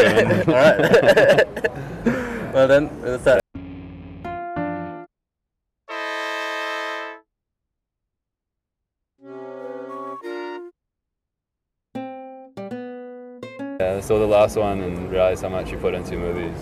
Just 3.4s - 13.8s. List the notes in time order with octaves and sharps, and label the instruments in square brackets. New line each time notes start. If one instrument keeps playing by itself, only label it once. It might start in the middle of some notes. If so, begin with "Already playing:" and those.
[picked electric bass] G#1 F2 C#4
[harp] F4
[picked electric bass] F#2 E3 F3 [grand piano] D4
[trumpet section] E4 A4 C5 D#5
[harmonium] C3 C#4
[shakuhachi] B4
C#6
[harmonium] D4 A#4 A#5 [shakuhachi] F4
[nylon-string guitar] C4
G3
B3
C5
C#4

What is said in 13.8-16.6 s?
Yeah, I saw the last one and realized how much you put into movies.